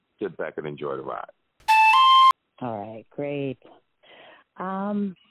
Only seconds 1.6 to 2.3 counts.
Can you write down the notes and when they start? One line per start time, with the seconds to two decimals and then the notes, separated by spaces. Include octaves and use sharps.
1.68 A5
1.93 C6